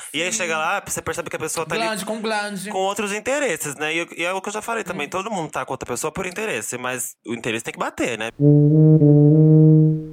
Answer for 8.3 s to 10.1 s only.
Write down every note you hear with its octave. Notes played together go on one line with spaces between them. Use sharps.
D3
D#3
D3
D#3